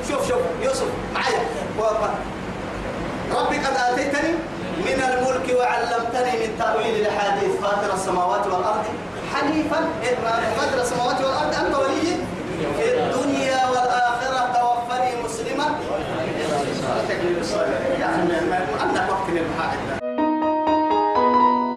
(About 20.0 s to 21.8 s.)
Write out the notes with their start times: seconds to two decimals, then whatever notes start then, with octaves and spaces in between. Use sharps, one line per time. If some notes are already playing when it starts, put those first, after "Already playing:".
Already playing: B3 D#5
20.18 D#4 A#5
20.42 D#5 A#5
20.67 D#4 A#5
20.90 G#4 A#5
21.15 B3 B5
21.34 B5
21.40 B3 A#5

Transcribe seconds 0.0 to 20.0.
شوف شوف يوسف معايا. ربي قد آتيتني من الملك وعلمتني من تأويل الأحاديث. فاطر السماوات والأرض حنيفا. فاطر السماوات والأرض أنت ولي في الدنيا والآخرة توفني مسلما يعني أنك وقت